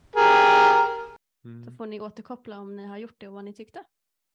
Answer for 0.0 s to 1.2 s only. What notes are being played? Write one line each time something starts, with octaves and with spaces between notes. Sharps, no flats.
G4 G#4 A#4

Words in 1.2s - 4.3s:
mm. så får ni återkoppla om ni har gjort det och vad ni tyckte.